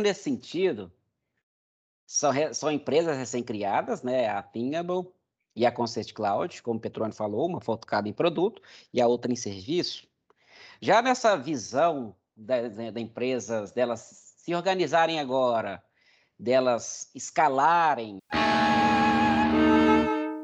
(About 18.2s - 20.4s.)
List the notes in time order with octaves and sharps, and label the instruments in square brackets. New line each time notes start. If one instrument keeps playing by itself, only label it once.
[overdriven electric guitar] D#2 A3 [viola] G#5
[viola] D#4 A4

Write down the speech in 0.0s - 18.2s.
nesse sentido, são, são empresas recém-criadas, né? A Thinkable e a Concert Cloud, como o Petrone falou, uma focada em produto e a outra em serviço. Já nessa visão das da empresas, delas se organizarem agora, delas escalarem,